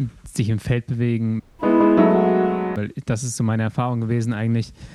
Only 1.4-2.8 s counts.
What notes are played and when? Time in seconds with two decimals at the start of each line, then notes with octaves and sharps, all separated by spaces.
1.62 G#3 B3 E4
1.80 G#3 B3
1.97 F#3 A3
2.15 F#4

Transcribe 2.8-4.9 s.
Weil das ist so meine Erfahrung gewesen eigentlich,